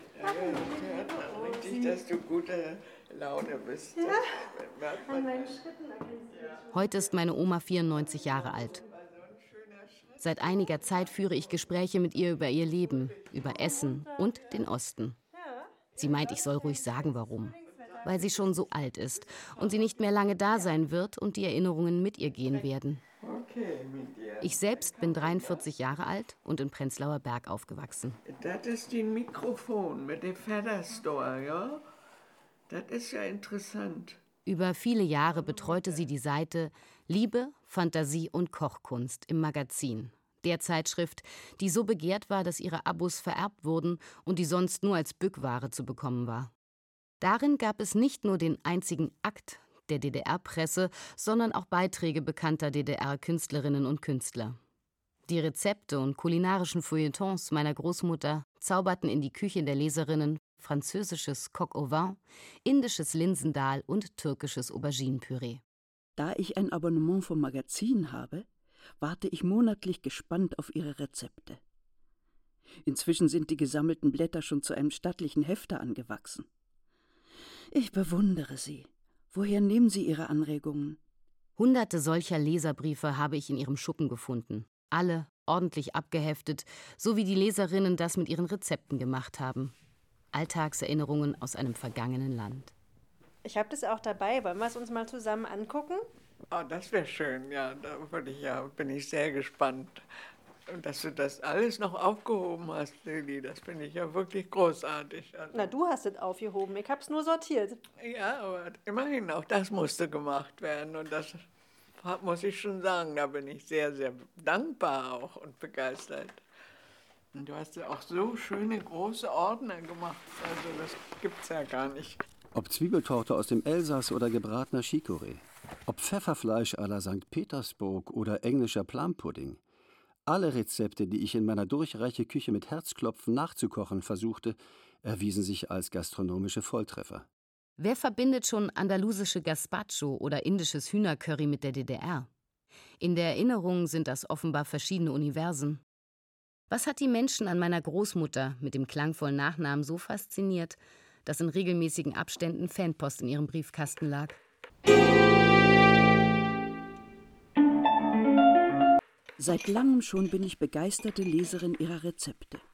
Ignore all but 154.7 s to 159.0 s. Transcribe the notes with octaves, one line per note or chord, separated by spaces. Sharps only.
A1 F3 B3 F4 G4 G#4
D4
D2
A5
D2
A3
C#4
F5
F4
C#3
F5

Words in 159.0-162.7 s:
Seit langem schon bin ich begeisterte Leserin ihrer Rezepte.